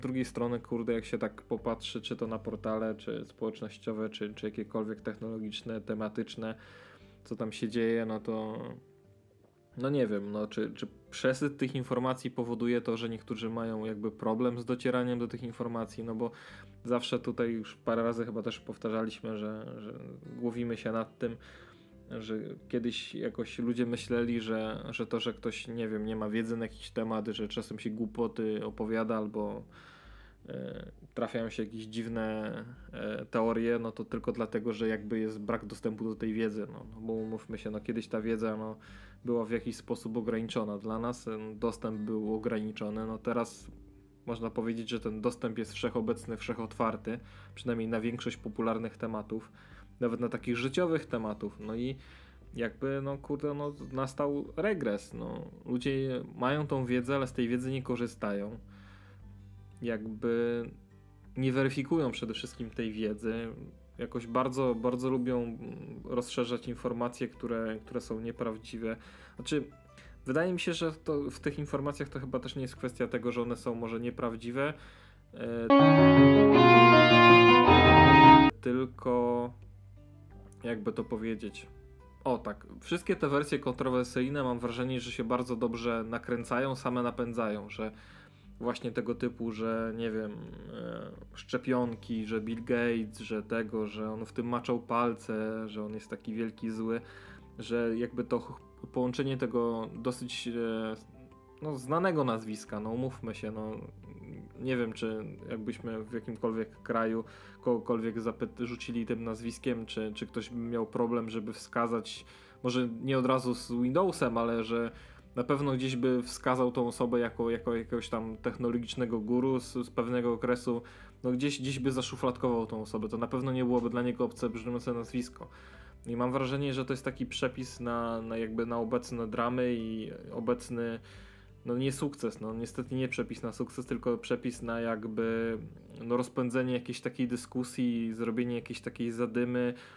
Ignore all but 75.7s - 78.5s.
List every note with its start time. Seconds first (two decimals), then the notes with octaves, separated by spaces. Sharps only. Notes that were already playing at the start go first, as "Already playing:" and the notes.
Already playing: C#4
75.79 D#3
75.98 F#2
76.16 C#3
76.35 G#3
76.54 B2 F4
76.73 A#3
76.92 D#4
77.10 A#2
77.29 F3
77.48 B3
77.67 F1 D#4
77.85 D#2
78.05 C#3
78.23 C#2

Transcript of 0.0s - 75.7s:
drugiej strony, kurde, jak się tak popatrzy, czy to na portale, czy społecznościowe, czy, czy jakiekolwiek technologiczne, tematyczne, co tam się dzieje, no to no nie wiem, no czy, czy przesyt tych informacji powoduje to, że niektórzy mają jakby problem z docieraniem do tych informacji, no bo zawsze tutaj już parę razy chyba też powtarzaliśmy, że, że głowimy się nad tym, że kiedyś jakoś ludzie myśleli, że, że to, że ktoś, nie wiem, nie ma wiedzy na jakiś temat, że czasem się głupoty opowiada albo e, trafiają się jakieś dziwne e, teorie, no to tylko dlatego, że jakby jest brak dostępu do tej wiedzy, no, no bo umówmy się, no kiedyś ta wiedza no, była w jakiś sposób ograniczona dla nas, dostęp był ograniczony, no teraz można powiedzieć, że ten dostęp jest wszechobecny, wszechotwarty, przynajmniej na większość popularnych tematów nawet na takich życiowych tematów. No i jakby, no kurde, no, nastał regres. No. Ludzie mają tą wiedzę, ale z tej wiedzy nie korzystają. Jakby nie weryfikują przede wszystkim tej wiedzy. Jakoś bardzo, bardzo lubią rozszerzać informacje, które, które są nieprawdziwe. Znaczy, wydaje mi się, że to, w tych informacjach to chyba też nie jest kwestia tego, że one są może nieprawdziwe, e,